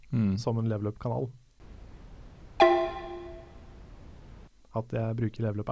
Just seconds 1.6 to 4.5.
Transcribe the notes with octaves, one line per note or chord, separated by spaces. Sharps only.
F4 E5 G5